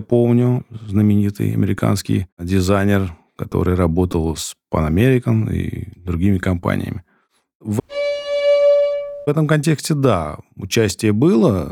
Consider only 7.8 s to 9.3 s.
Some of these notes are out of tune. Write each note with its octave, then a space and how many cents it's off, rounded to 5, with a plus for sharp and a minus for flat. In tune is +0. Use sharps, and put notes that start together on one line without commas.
D5 -35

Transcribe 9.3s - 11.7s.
этом контексте, да, участие было,